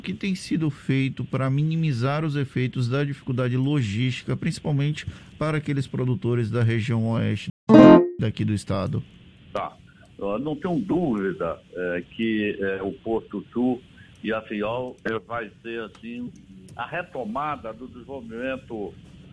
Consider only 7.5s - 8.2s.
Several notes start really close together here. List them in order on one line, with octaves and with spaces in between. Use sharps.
A3 D#4 C4 F3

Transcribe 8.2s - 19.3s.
daqui do estado? Tá. Não tenho dúvida é, que é, o Porto Sul e a FIOL é, vai ser assim a retomada do desenvolvimento